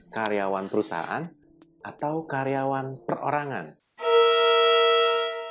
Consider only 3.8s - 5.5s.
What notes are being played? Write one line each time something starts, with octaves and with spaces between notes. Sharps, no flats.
A#4 E5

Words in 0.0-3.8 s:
karyawan perusahaan atau karyawan perorangan.